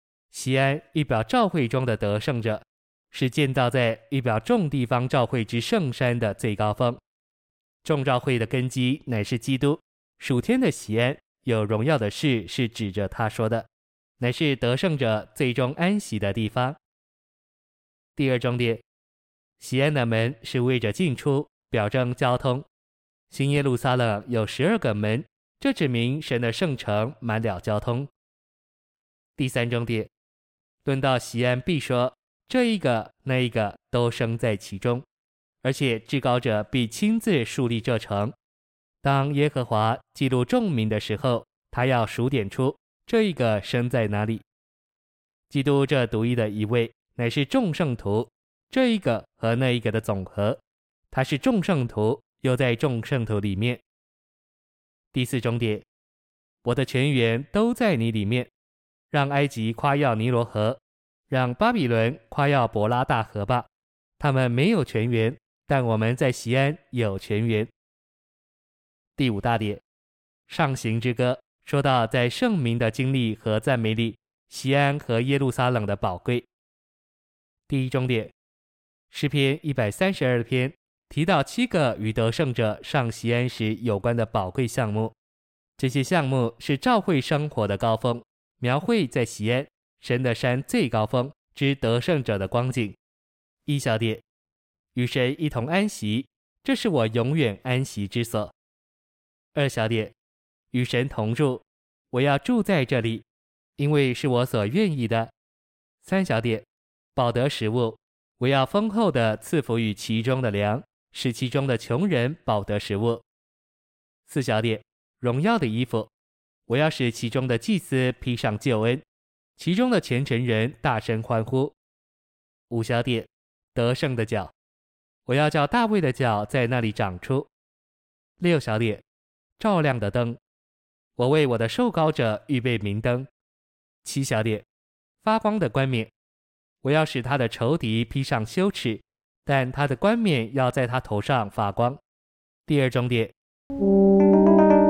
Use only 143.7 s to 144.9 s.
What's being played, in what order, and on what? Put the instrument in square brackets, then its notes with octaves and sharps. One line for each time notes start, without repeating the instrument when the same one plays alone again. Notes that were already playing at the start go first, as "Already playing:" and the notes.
Already playing: [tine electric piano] C#4
[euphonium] G3
[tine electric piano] D4
D#4
E4
D#4
D4